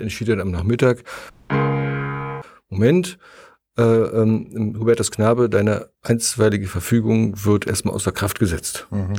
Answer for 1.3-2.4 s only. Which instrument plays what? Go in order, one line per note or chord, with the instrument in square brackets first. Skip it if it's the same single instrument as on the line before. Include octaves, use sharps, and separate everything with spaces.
[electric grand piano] C#2 C#3 A#4 C6 C7